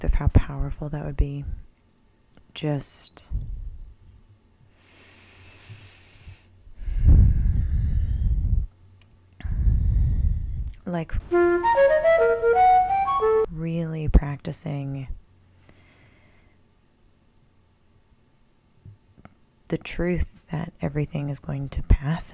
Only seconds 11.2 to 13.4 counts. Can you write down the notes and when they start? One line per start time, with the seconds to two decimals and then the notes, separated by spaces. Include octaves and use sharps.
11.32 F4
11.63 A#5
11.76 C#5
11.89 D#5
12.03 E5
12.20 A#4
12.41 A#4
12.54 F#5
12.89 G5
13.07 C#6
13.21 A4